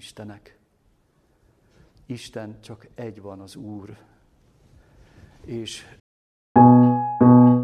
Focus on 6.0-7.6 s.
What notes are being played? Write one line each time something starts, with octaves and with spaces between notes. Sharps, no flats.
B2 G#5
B2